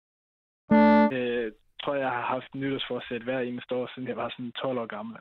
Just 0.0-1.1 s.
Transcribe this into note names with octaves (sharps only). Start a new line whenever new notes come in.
A3 D4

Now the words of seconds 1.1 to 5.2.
Øh, tror, jeg har haft nytårsforsæt hver eneste år, siden jeg var sådan 12 år gammel.